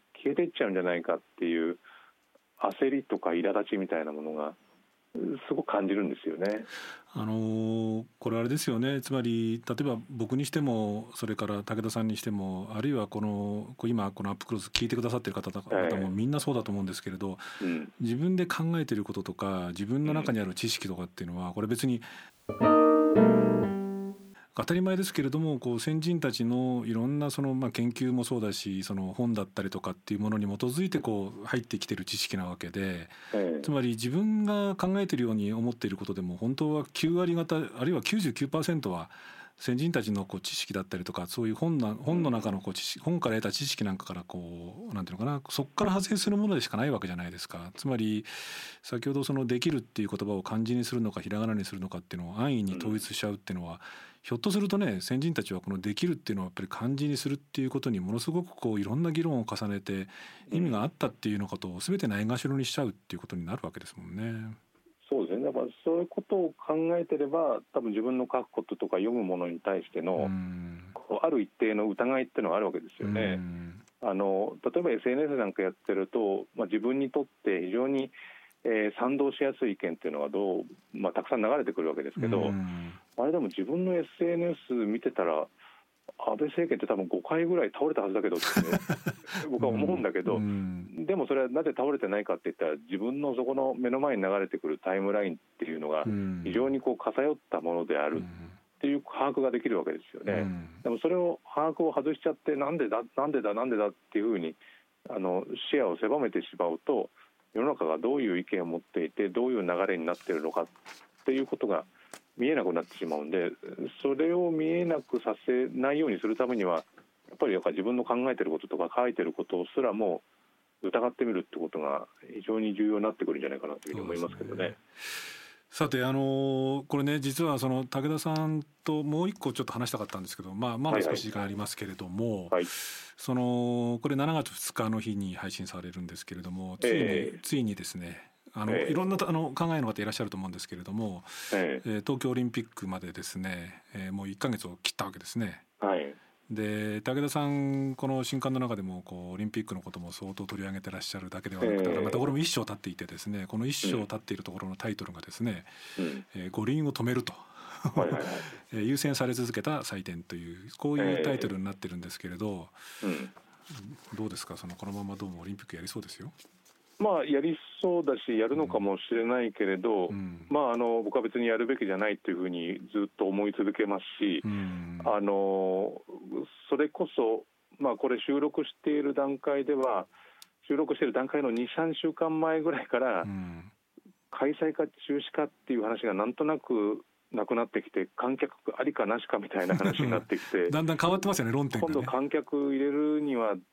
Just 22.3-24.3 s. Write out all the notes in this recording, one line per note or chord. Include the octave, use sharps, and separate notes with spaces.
D5
A#3 D4 D#4 A#4 D5 D#5
B2 G3 A3 A#3 D#4
G3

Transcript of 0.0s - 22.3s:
消えていっちゃうんじゃないかっていう焦りとか苛立ちみたいなものがすごく感じるんですよね。あのこれあれですよね。つまり例えば僕にしてもそれから武田さんにしてもあるいはこの今このアップクロス聞いてくださってる方々もみんなそうだと思うんですけれど、自分で考えてることとか自分の中にある知識とかっていうのはこれ別に